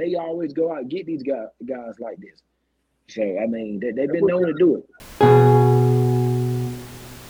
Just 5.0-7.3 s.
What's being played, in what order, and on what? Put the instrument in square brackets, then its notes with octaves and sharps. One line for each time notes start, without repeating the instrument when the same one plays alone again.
[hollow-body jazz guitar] B2 G#4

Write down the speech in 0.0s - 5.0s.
They always go out and get these guys guys like this. So I mean, they, they've been known to do it